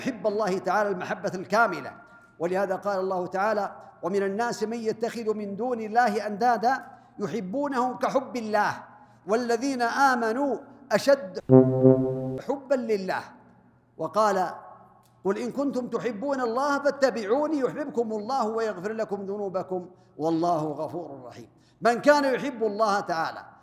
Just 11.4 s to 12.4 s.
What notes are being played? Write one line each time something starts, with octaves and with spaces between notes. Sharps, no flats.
C3
C3